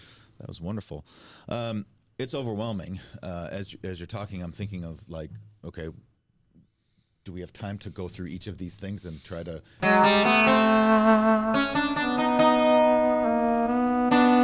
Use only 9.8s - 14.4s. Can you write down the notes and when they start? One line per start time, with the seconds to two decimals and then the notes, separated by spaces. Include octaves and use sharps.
9.82 F#3 G#3
10.03 G3
10.25 A3 B3
10.46 C4
11.54 C#4
11.75 D4
11.96 B3 D4
12.18 D#4
12.39 D#4
13.25 A#3
13.67 B3
14.10 B3 D4